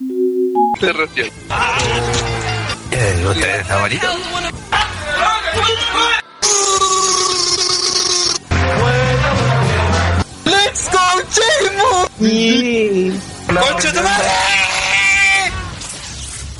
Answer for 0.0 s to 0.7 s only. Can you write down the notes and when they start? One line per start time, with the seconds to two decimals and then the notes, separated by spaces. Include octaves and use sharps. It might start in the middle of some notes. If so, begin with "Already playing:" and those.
Already playing: C4
0.10 F#4
0.55 A#3 G#5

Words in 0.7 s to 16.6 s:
Interracial. ¿Eh, ¿Usted está bonito? ¡Let's go, Chemo! ¡Concha tu madre!